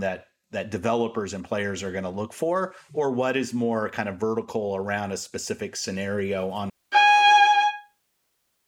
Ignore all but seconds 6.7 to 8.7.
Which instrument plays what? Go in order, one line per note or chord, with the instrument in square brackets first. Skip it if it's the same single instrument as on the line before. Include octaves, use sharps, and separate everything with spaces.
[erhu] G#5